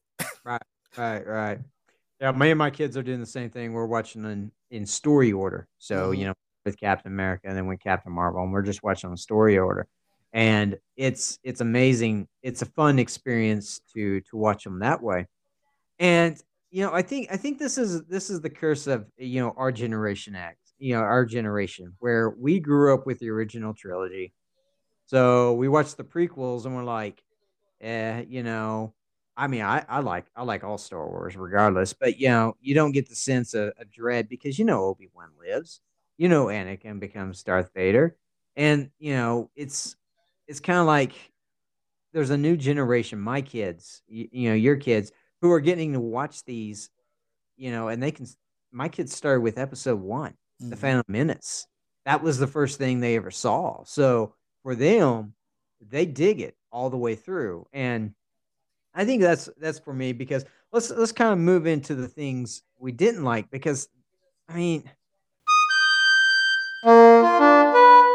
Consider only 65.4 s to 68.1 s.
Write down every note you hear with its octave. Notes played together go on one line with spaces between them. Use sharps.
D#6
G6
A#3
F4
D4
B4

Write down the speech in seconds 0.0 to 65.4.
right, right, right. Yeah, me and my kids are doing the same thing. We're watching in in story order. So mm-hmm. you know, with Captain America, and then with Captain Marvel, and we're just watching on story order. And it's it's amazing. It's a fun experience to to watch them that way. And you know, I think I think this is this is the curse of you know our generation X. You know, our generation where we grew up with the original trilogy. So we watched the prequels and we're like, eh, you know, I mean, I, I like I like all Star Wars regardless, but you know, you don't get the sense of, of dread because you know Obi Wan lives, you know Anakin becomes Darth Vader, and you know it's it's kind of like there's a new generation, my kids, you, you know, your kids who are getting to watch these, you know, and they can. My kids started with Episode One, mm-hmm. The Phantom Menace. That was the first thing they ever saw. So for them, they dig it all the way through, and I think that's that's for me because let's let's kind of move into the things we didn't like because I mean